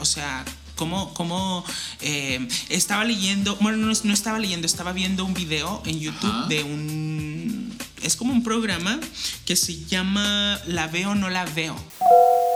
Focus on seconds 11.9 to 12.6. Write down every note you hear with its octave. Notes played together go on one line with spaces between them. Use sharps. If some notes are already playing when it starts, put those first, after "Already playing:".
B4 F5 F#5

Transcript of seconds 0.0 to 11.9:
O sea, cómo, cómo eh, estaba leyendo. Bueno, no, no estaba leyendo, estaba viendo un video en YouTube Ajá. de un. Es como un programa que se llama La veo o no la veo.